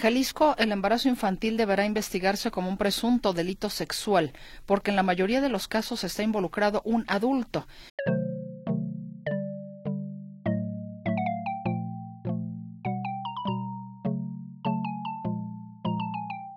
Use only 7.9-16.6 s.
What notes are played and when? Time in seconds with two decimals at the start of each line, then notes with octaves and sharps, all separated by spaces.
7.99 C#5
8.06 C3 D#3 F#3 A3 C5
8.67 C3 D#3 F#3 A3
9.26 D3 G3 D5
9.85 D3 G3
10.46 A2 F#3 A3 D#5
11.06 A2 F#3 A3 E5
11.17 F#5
11.26 F5
11.46 G5
11.65 A#2 F3 A3 G5
12.25 A#2 F3 A3
12.85 B2 G3 F#5
13.05 G5
13.25 A#5
13.37 B5
13.45 B2 G3 A#5
14.05 C#3 F#3 A3
14.65 C#3 F#3 A3 A5
14.85 G#5
15.05 A5
15.24 A#2 F3 G#3
15.85 A#2 F3 G#3 A#5
16.00 A5
16.14 G#5
16.30 G5